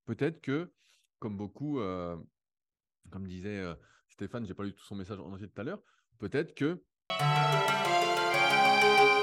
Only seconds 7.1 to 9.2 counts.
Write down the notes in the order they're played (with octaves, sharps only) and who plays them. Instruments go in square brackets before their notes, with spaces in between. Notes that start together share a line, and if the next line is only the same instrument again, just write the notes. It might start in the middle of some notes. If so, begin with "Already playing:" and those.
Already playing: [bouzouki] F#3 [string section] E5
[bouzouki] D3
D#3
G3
G3
[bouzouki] F3 [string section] F5
[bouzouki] A3
F3
[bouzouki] C#4 [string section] G5
[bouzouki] G#3
C#4
G#3
G#3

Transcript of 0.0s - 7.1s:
Peut-être que, comme beaucoup, euh, comme disait Stéphane, j'ai pas lu tout son message en entier tout à l'heure, peut-être que